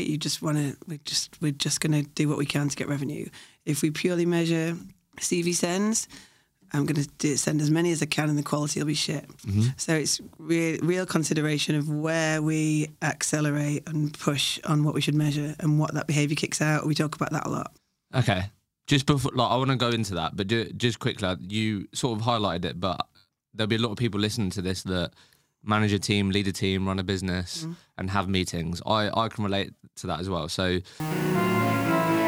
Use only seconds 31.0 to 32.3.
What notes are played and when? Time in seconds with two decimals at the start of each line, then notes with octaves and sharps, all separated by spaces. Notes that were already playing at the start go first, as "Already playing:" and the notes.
Already playing: D#3
31.11 F#3
31.35 A2 F4
31.61 C#4
31.86 E3 E4
32.11 A3